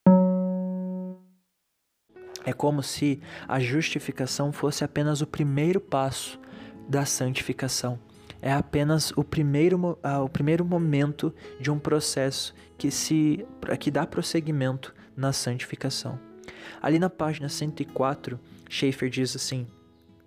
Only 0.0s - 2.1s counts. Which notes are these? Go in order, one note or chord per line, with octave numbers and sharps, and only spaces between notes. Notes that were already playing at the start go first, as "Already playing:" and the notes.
F#3